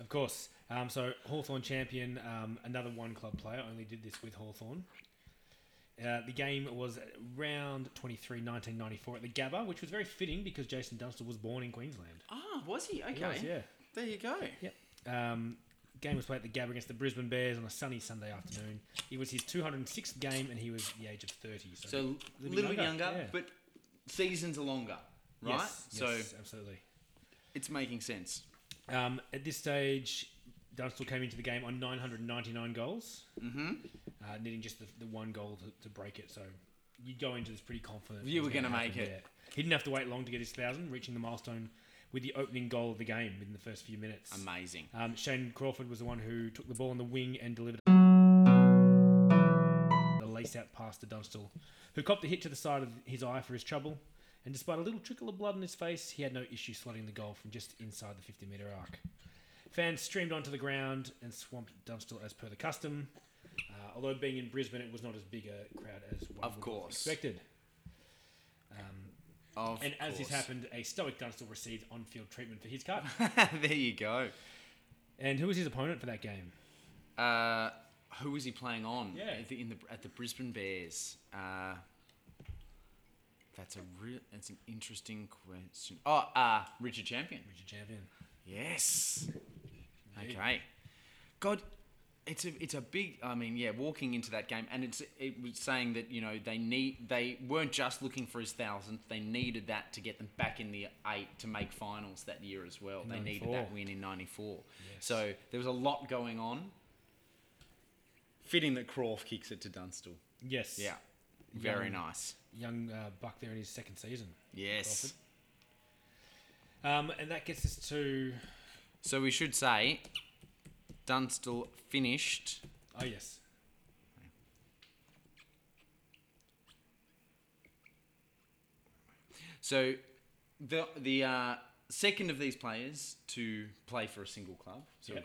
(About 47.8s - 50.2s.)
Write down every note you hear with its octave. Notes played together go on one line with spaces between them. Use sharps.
F#3
B2
E3
B5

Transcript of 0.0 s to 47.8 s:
Of course. Um, so Hawthorn champion, um, another one club player, only did this with Hawthorn. Uh, the game was round 23, 1994 at the Gabba, which was very fitting because Jason Dunstall was born in Queensland. Ah, was he? Okay. was, yeah. There you go. Yep. Um, game was played at the Gabba against the Brisbane Bears on a sunny Sunday afternoon. It was his 206th game and he was the age of 30. So, So a bit little bit younger, yeah. but seasons are longer, right? Yes, so yes, absolutely. it's making sense. Um, at this stage, Dunstall came into the game on 999 goals, mm-hmm. uh, needing just the, the one goal to, to break it. So you'd go into this pretty confident. You were gonna gonna make it. He didn't have to wait long to get his thousand, reaching the milestone with the opening goal of the game in the first few minutes. Amazing. Um, Shane Crawford was the one who took the ball on the wing and delivered